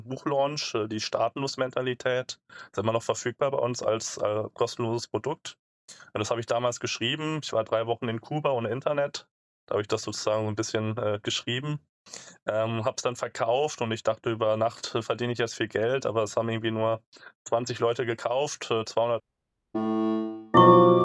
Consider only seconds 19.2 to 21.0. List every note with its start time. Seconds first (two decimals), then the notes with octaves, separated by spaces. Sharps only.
19.75 A2
20.54 B2 F3 F#3 E4 C#6 D6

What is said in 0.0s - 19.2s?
Buchlaunch, äh, die Staatenlos-Mentalität. Ist immer noch verfügbar bei uns als äh, kostenloses Produkt. Und das habe ich damals geschrieben. Ich war drei Wochen in Kuba ohne Internet. Da habe ich das sozusagen ein bisschen äh, geschrieben. Ähm, habe es dann verkauft und ich dachte, über Nacht verdiene ich jetzt viel Geld, aber es haben irgendwie nur 20 Leute gekauft, 200